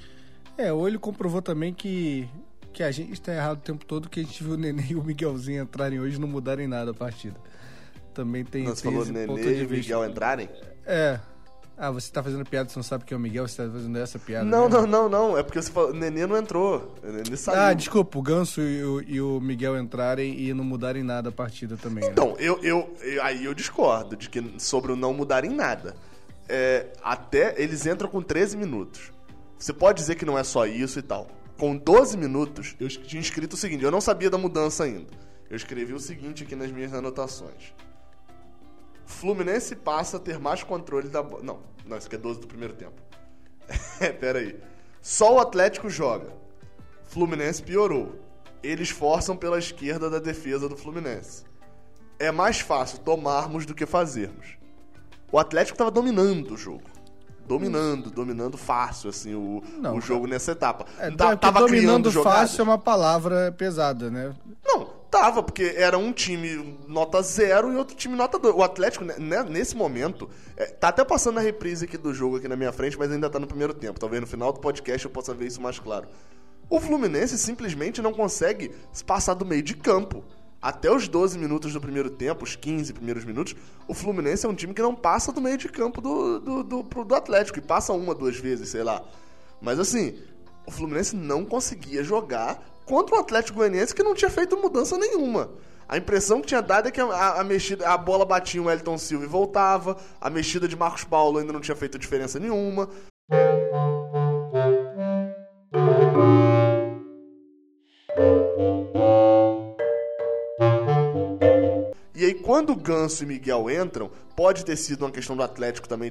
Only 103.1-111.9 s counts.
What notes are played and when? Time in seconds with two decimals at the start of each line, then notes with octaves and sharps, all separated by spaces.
103.32 D#3 A4 C5
103.72 D3
104.13 D3
104.53 C3
104.94 G3
105.74 D3 F#4 A4
105.87 C3
105.99 D3
106.15 A#2 D4 F#4
108.09 D5
108.17 F#2 A4 C5
108.57 G2
108.95 G2
108.99 A2
109.79 A#4 D5
110.19 A#4 D5
110.60 A#2
110.87 D3
111.14 G2
111.41 G2 C5 D#5
111.62 G2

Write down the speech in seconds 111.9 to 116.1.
E aí, quando Ganso e Miguel entram, pode ter sido uma questão do Atlético também